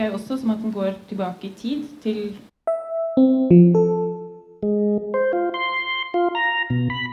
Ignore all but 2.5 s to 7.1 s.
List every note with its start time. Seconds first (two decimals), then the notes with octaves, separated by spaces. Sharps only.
2.67 E5
3.17 C4
3.51 F3
3.75 A4
4.63 G#3
5.14 C5
5.33 F4
5.54 C6
6.14 F4
6.35 A#5
6.70 B2
6.90 B5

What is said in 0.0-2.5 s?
er jo også som at den går tilbake i tid til